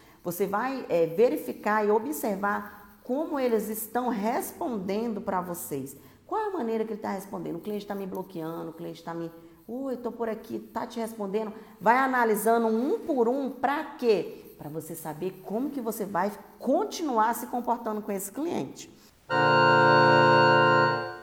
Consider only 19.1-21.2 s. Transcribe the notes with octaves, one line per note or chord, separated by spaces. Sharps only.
A#2 D3 C5 A#5 F6 F#6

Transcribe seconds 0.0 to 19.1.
você vai é, verificar e observar como eles estão respondendo para vocês. Qual é a maneira que ele está respondendo? O cliente está me bloqueando, o cliente está me. Oi, estou por aqui, está te respondendo. Vai analisando um por um, para quê? para você saber como que você vai continuar se comportando com esse cliente,